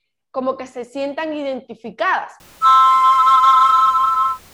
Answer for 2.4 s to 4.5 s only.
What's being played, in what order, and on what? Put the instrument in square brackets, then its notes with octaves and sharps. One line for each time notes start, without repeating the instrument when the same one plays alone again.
[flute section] C6 E6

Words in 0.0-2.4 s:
como que se sientan identificadas.